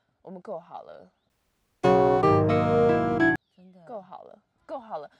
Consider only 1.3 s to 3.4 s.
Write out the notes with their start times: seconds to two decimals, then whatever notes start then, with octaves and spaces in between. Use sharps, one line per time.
1.84 B1 C#3 F#4
2.23 G#1 G#2 D#3 G4
2.49 A#3 D#5 E6 C#7
2.89 E4
3.19 D4 E4 F#5 G#6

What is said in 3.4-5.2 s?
真的。够好了，够好了。